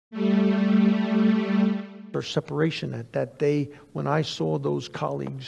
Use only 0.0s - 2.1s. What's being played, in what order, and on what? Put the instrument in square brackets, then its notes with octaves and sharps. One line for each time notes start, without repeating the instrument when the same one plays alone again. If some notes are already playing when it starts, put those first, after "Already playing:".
[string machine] G3 A3